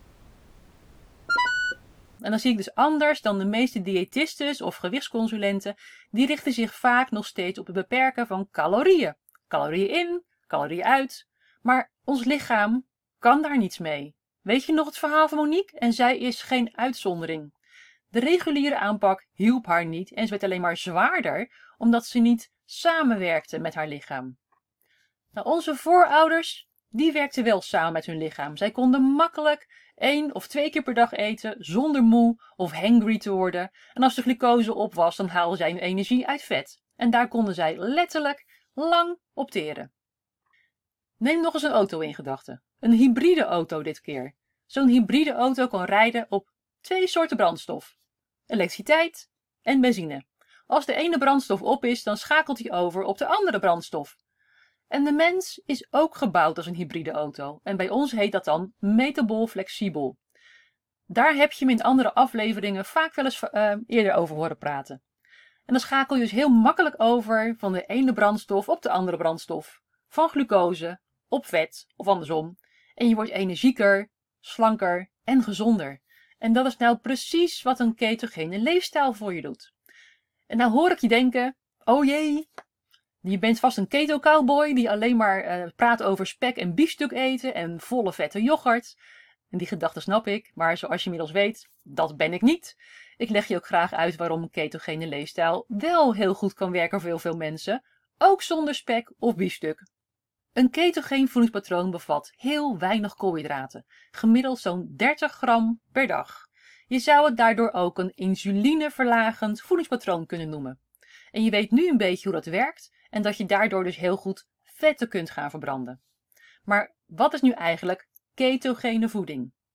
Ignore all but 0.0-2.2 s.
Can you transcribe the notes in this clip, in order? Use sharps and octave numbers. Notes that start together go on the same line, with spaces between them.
F6
B5
F#6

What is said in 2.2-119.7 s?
En dan zie ik dus anders dan de meeste diëtistes of gewichtsconsulenten. Die richten zich vaak nog steeds op het beperken van calorieën. Calorieën in, calorieën uit. Maar ons lichaam kan daar niets mee. Weet je nog het verhaal van Monique? En zij is geen uitzondering. De reguliere aanpak hielp haar niet en ze werd alleen maar zwaarder omdat ze niet samenwerkte met haar lichaam. Nou, onze voorouders, die werkten wel samen met hun lichaam. Zij konden makkelijk één of twee keer per dag eten zonder moe of hangry te worden. En als de glucose op was, dan haalden zij hun energie uit vet. En daar konden zij letterlijk lang op teren. Neem nog eens een auto in gedachten. Een hybride auto dit keer. Zo'n hybride auto kan rijden op twee soorten brandstof. Elektriciteit en benzine. Als de ene brandstof op is, dan schakelt hij over op de andere brandstof. En de mens is ook gebouwd als een hybride auto. En bij ons heet dat dan metabol flexibel. Daar heb je me in andere afleveringen vaak wel eens uh, eerder over horen praten. En dan schakel je dus heel makkelijk over van de ene brandstof op de andere brandstof. Van glucose op vet of andersom. En je wordt energieker, slanker en gezonder. En dat is nou precies wat een ketogene leefstijl voor je doet. En nou hoor ik je denken, oh jee, je bent vast een keto cowboy die alleen maar uh, praat over spek en biefstuk eten en volle vette yoghurt. En die gedachte snap ik, maar zoals je inmiddels weet, dat ben ik niet. Ik leg je ook graag uit waarom een ketogene leefstijl wel heel goed kan werken voor heel veel mensen, ook zonder spek of biefstuk. Een ketogeen voedingspatroon bevat heel weinig koolhydraten, gemiddeld zo'n 30 gram per dag. Je zou het daardoor ook een insulineverlagend voedingspatroon kunnen noemen. En je weet nu een beetje hoe dat werkt en dat je daardoor dus heel goed vetten kunt gaan verbranden. Maar wat is nu eigenlijk ketogene voeding?